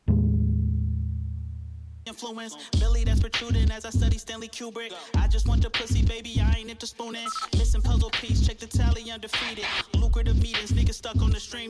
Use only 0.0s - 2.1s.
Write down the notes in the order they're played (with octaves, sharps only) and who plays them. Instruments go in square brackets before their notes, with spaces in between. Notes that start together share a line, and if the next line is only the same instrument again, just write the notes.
[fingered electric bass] D#2 A2 G#3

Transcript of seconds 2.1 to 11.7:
influence. Billy that's protruding as I study Stanley Kubrick. I just want the pussy, baby, I ain't into spooning. Missing puzzle piece, check the tally undefeated. Lucrative meetings, niggas stuck on the stream